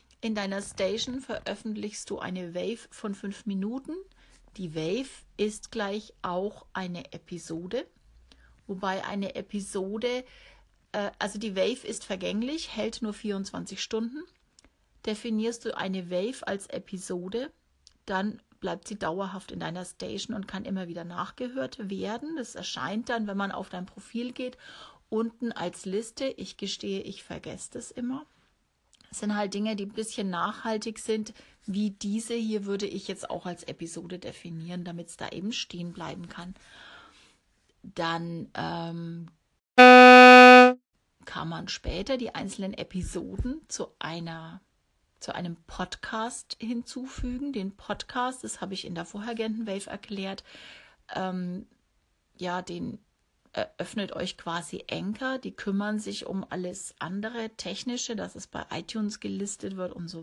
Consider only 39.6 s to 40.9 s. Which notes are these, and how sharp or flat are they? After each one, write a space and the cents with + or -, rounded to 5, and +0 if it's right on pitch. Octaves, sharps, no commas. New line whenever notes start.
B3 +25